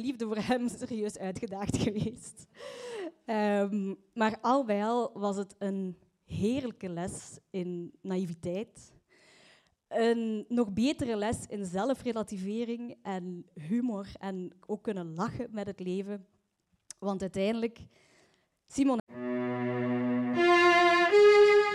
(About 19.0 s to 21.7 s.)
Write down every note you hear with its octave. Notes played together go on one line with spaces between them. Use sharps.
B2
F4
G#4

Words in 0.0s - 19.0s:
liefde voor hem serieus uitgedaagd geweest. Um, maar al bij al was het een heerlijke les in naïviteit. Een nog betere les in zelfrelativering en humor en ook kunnen lachen met het leven. Want uiteindelijk, Simon